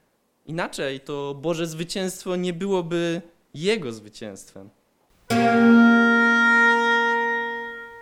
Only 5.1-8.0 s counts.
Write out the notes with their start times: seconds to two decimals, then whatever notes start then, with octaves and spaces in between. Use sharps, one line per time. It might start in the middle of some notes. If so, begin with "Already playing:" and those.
5.30 A#3 C#4 G4 A#4